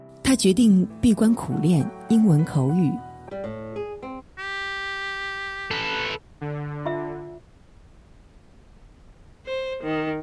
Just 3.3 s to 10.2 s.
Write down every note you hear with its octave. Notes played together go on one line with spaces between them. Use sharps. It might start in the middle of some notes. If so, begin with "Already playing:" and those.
G3
A2
G#4
C4
G4
A4 B4
D3
F4 E5
C5
D#3